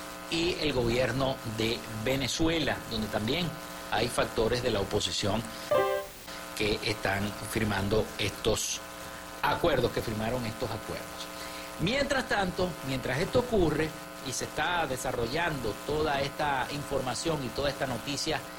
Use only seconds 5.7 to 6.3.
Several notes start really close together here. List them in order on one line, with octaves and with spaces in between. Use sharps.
D5 C5 G4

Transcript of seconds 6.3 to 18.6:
que están firmando estos acuerdos, que firmaron estos acuerdos. Mientras tanto, mientras esto ocurre y se está desarrollando toda esta información y toda esta noticia